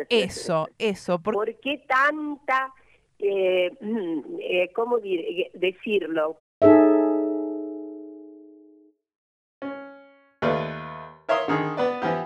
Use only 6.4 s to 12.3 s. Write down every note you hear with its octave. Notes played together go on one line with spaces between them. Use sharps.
D#4 G#4 A4 C#5 E5
C#4
D#2 A3 F4 B4 D5
A#4 C#5 E5 F5 C6 D#6
D3 D#3 G#4
B3 B4 D5
E3 F3 B3 G4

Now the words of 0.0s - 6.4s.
Eso, eso. ¿Por, qué tanta, eh, eh, cómo decirlo?